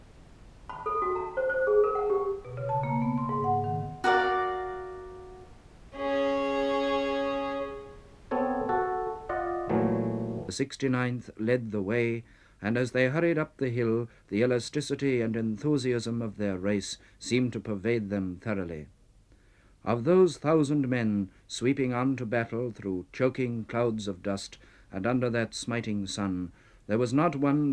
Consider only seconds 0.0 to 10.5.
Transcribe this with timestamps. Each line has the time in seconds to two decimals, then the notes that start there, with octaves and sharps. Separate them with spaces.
0.69 B5
0.86 A4
1.02 F#4
1.15 A#5
1.37 C5
1.50 C5
1.67 G#4
1.84 A#4
1.95 F#5
2.10 G4
2.45 B2
2.57 C#3
2.69 A5
2.83 A#3
3.02 B3
3.18 C6
3.29 G#2
3.44 F#5
3.64 D#3
4.04 F#4 A#4 D5 F5
5.96 C#4 G#4
8.31 B3 C4 A4 C#5
8.69 F#4 A4
9.29 F4 D5 D#5 F#5
9.69 A#2 E3 F#3 A3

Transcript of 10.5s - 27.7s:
69th led the way, and as they hurried up the hill, the elasticity and enthusiasm of their race seemed to pervade them thoroughly. Of those thousand men sweeping on to battle through choking clouds of dust and under that smiting sun, there was not one